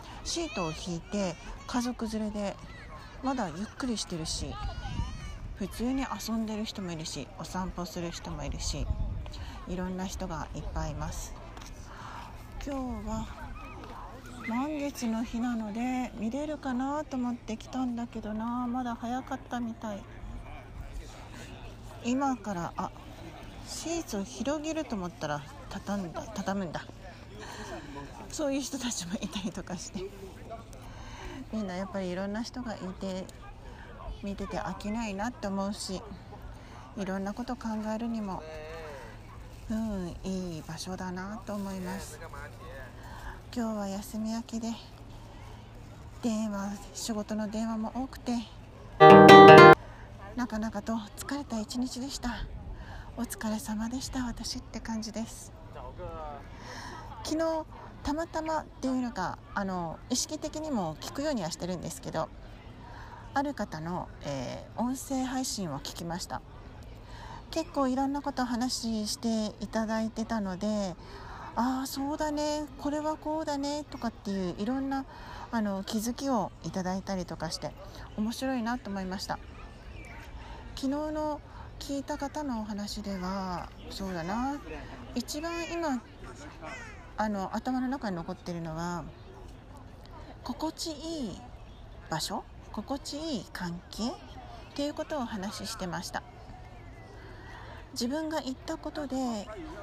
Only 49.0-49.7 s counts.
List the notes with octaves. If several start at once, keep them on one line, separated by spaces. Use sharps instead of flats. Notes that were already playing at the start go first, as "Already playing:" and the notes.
Already playing: D#3 D#4 G4
G2
G2 G4
D#3
F4